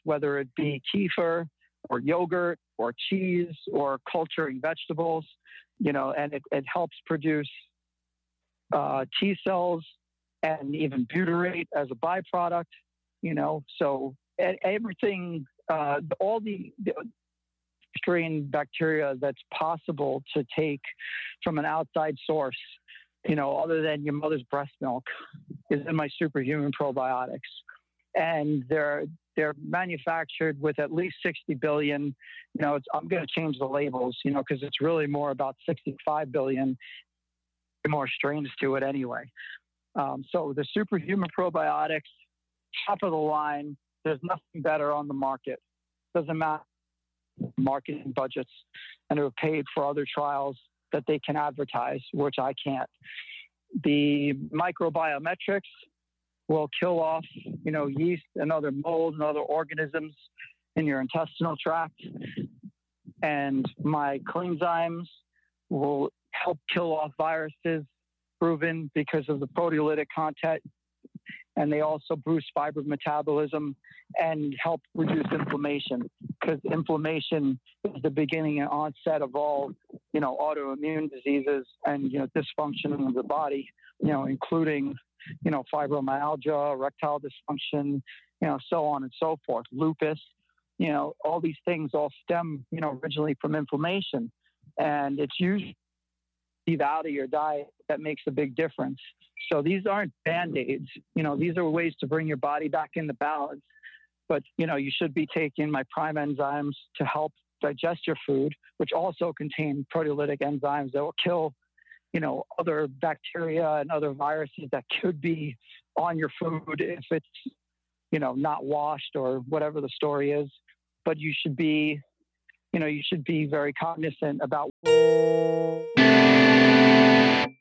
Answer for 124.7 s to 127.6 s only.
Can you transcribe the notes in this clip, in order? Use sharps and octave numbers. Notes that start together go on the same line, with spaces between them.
E3 A#4 A#5
C3 A3 B3 D4